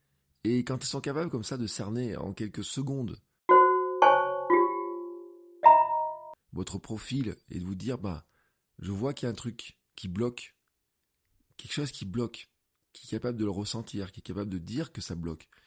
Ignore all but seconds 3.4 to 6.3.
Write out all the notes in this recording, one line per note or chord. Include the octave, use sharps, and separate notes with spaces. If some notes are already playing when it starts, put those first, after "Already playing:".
F#4 C5
C5 C#5 G#5 A5 C#6
F4 G4
D#5 E5 A#5 B5